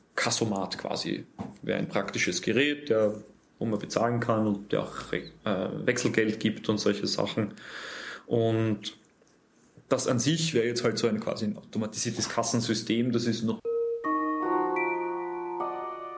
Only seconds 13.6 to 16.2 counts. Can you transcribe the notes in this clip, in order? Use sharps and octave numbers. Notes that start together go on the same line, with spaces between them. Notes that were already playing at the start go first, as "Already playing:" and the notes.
A#4
D#4 D#5 C#6 A#6
F3 F#4 A#5
B6 D7
A#5
D5 D#5 F#5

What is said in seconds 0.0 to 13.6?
Kassomat quasi. Wäre ein praktisches Gerät, der wo man bezahlen kann und der auch äh, Wechselgeld gibt und solche Sachen. Und das an sich wäre jetzt halt so ein quasi ein automatisiertes Kassensystem, das ist noch